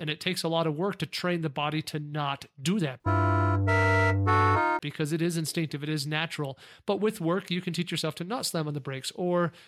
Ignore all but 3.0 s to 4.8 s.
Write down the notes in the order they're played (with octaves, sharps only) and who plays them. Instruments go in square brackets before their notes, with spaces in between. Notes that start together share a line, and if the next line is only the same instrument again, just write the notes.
[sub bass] G2 [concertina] E4 F4
[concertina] A#4 E5
F#4 A4
D#4 F4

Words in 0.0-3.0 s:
And it takes a lot of work to train the body to not do that